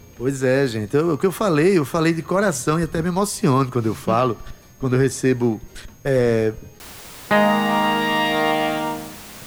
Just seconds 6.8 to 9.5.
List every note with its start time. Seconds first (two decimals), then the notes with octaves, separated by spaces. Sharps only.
7.31 D#3 G#3 A#3 D#5 A#5